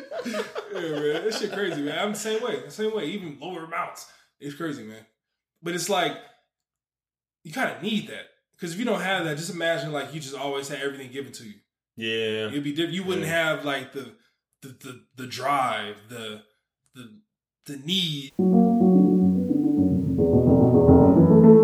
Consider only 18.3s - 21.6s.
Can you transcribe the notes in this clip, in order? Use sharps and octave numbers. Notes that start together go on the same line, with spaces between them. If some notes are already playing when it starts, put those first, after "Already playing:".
F#3
A#3
A#3
F#3
D3
F#3
F#2
B3
D3
D3
F#2
F1
F1
E2
B2
F1
B2
E2
F1
F#2
E3
A3
A3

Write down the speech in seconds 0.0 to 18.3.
Yeah, man, that shit crazy, man. I'm the same way. The same way, even lower amounts. It's crazy, man. But it's like you kind of need that because if you don't have that, just imagine like you just always had everything given to you. yeah, It'd be different. You wouldn't Yeah. have like the the the the drive, the the the need.